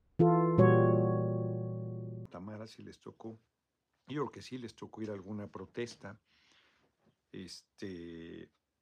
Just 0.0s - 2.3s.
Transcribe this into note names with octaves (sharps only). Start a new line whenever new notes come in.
E3 F4 A4
A#2 G3 F#4 C#5